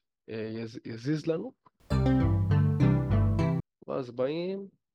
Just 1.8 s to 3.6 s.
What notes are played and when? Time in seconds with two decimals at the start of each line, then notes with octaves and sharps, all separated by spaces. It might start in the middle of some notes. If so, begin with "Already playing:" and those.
1.90 C2 C3 G3 D5
2.06 C4
2.20 A1 G2 E3
2.50 G2 D3 A3
2.80 C2 C3 E3 G3 D4
3.10 G1 G2 E3 A3
3.39 C3 E3 E4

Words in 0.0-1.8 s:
יז, יזיז לנו,